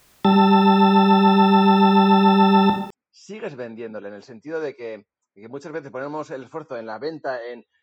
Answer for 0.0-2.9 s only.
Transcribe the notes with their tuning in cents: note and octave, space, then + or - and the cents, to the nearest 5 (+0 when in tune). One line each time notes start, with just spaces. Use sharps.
G3 +0 A5 +15 E6 +0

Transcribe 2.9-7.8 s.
sigues vendiéndole en el sentido de que, muchas veces ponemos el esfuerzo en la venta, en,